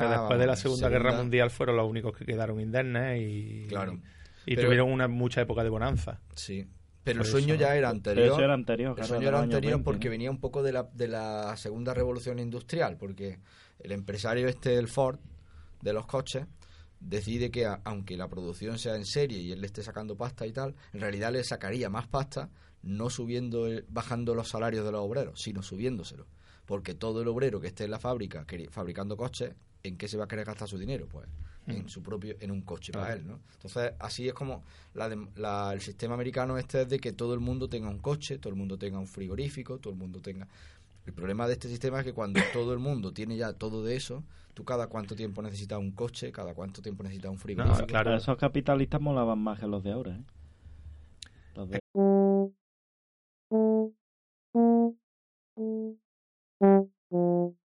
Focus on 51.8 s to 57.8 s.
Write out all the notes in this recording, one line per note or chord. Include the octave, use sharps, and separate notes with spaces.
G3
A3
A#3
A3
G3
F3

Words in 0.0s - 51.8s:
porque después de la Segunda Guerra Mundial fueron los únicos que quedaron indemnes y, Claro. y Pero- tuvieron una mucha época de bonanza. Sí. Pero el sueño eso- ya era anterior. eso era anterior, El sueño era anterior 20, porque ¿no? venía un poco de la, de la segunda revolución industrial, porque el empresario este, el Ford, de los coches, decide que a- aunque la producción sea en serie y él le esté sacando pasta y tal, en realidad le sacaría más pasta no subiendo, el- bajando los salarios de los obreros, sino subiéndoselo. Porque todo el obrero que esté en la fábrica queri- fabricando coches, ¿en qué se va a querer gastar su dinero? Pues en su propio, en un coche para Claro. él, ¿no? Entonces, así es como la de- la- el sistema americano este es de que todo el mundo tenga un coche, todo el mundo tenga un frigorífico, todo el mundo tenga... El problema de este sistema es que cuando todo el mundo tiene ya todo de eso, tú cada cuánto tiempo necesitas un coche, cada cuánto tiempo necesitas un frigorífico. Pero esos capitalistas molaban más que los de ahora, ¿eh? Es